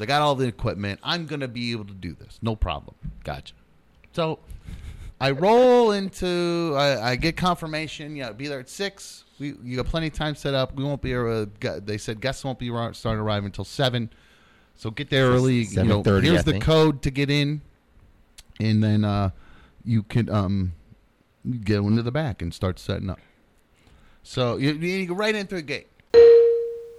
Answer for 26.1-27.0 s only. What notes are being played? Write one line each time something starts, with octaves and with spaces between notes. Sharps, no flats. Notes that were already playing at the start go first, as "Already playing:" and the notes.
A#4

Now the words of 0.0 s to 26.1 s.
I got all the equipment. I'm gonna be able to do this. No problem. Gotcha. So I roll into. I, I get confirmation. Yeah, be there at six. We you got plenty of time set up. We won't be. Uh, they said guests won't be starting to arrive until seven. So get there early. You know, 7:30, here's the code to get in, and then uh, you can um, get into the back and start setting up. So you, you go right in through the gate.